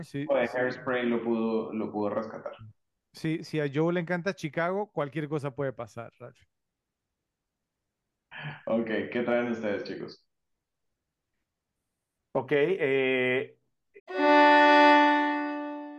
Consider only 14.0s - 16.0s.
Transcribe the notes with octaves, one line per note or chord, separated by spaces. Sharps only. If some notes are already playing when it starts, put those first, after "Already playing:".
D4 F#4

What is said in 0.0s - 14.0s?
Si, de Hairspray lo pudo, lo pudo rescatar. si, si a Joe le encanta Chicago, cualquier cosa puede pasar, Ralphie. Ok, ¿qué traen ustedes, chicos? Ok, eh,